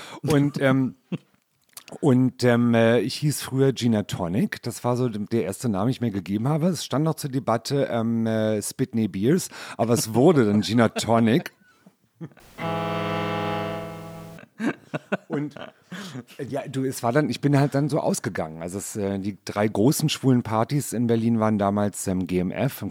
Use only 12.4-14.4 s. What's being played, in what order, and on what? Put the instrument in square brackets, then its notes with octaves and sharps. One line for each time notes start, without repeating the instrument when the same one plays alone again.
[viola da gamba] G#2 E3